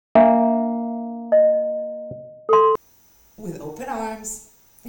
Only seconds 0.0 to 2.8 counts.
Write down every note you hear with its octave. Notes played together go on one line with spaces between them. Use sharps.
A#3 D4 E5
D#5
A4 C6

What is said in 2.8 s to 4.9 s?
with open arms,